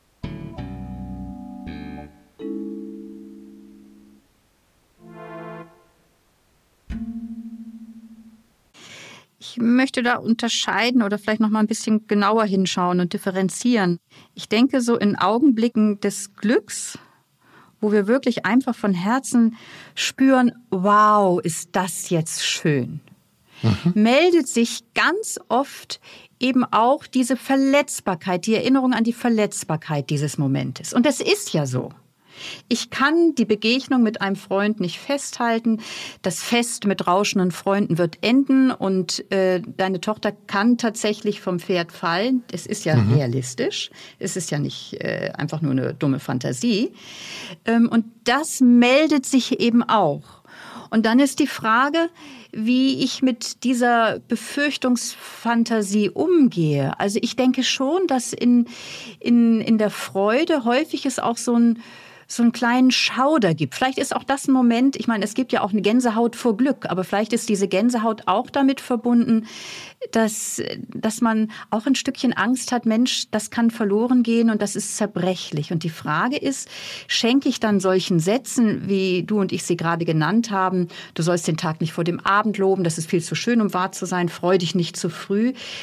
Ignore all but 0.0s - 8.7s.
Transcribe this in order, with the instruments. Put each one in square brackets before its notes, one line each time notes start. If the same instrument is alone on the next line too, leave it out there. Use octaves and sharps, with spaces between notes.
[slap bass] D#1 D3 F#3 [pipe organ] A3 E4
[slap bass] B1 F#2 B2 [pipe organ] G3 B3 C#4
[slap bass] D2
[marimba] G#3 C#4 D#4 E4 A4
[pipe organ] E3 A3 F4
[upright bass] A3 A#3